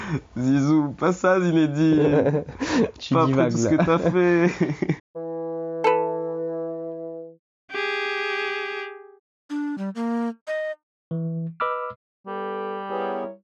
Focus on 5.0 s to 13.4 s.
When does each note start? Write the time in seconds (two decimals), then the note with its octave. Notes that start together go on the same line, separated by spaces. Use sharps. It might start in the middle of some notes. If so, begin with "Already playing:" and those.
5.16 E3
5.84 A4 B4
7.71 G4 G#4
9.50 D4
9.78 G3
9.95 A#3
10.47 D#5
11.11 E3
11.60 B4 D#5 B5 D6 E6 F6
12.27 G3 B3 G4 A4
12.90 B3 E4 G4 G#4 A#4 C#5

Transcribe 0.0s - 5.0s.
Zizou, pas ça, Zinedine. tu pas après tout ce que t'as fait.